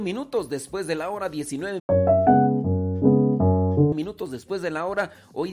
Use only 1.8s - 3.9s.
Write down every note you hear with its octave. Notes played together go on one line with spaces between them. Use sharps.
F#2 C#5
E5
C#3 G#3 B3 F#5
F#2
C#3 G#3 B3
F#2
D3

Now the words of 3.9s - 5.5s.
minutos después de la hora. Hoy